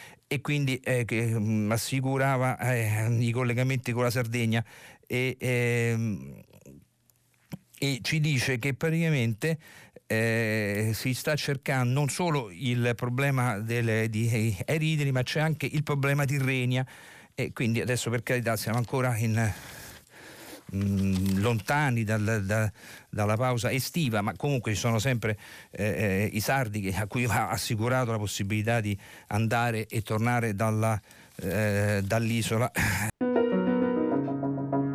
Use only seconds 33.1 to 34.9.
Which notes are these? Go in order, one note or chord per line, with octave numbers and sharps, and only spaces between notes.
B3
A#4
F#3
B3
B3
D#4
C#3
C#3
C#3
C#3
C#3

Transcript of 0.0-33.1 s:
e quindi eh, che mh, mm, assicurava eh, i collegamenti con la Sardegna e, ehm, e ci dice che praticamente eh, si sta cercando non solo il problema delle, di Eridini, ma c'è anche il problema di Renia. E quindi adesso per carità siamo ancora in, mm, lontani dal, da, dalla pausa estiva, ma comunque ci sono sempre eh, eh i sardi a cui va assicurato la possibilità di andare e tornare dalla, eh, dall'isola